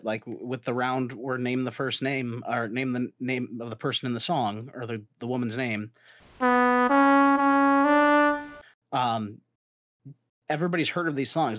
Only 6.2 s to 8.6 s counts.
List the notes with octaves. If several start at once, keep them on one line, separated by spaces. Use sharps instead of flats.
B3
C#4
C#4
D4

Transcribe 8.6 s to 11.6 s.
um everybody's heard of these songs.